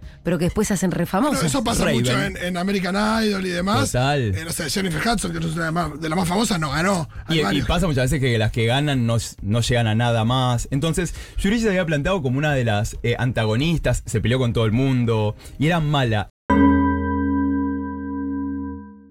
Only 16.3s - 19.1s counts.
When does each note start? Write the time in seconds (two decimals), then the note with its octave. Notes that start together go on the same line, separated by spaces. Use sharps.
16.50 E2 G#3 C#4 A#4 B5 G6